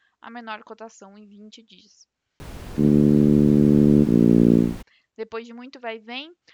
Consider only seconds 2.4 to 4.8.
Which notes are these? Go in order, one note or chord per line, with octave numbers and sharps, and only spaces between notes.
D2
A#1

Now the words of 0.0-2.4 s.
a menor cotação em 20 dias.